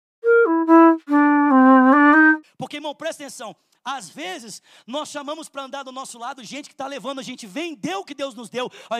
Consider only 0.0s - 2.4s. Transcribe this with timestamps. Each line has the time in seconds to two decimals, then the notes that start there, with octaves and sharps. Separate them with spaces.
0.24 A#4
0.46 E4
0.66 E4
1.08 D4
1.51 C4
1.93 D4
2.13 D#4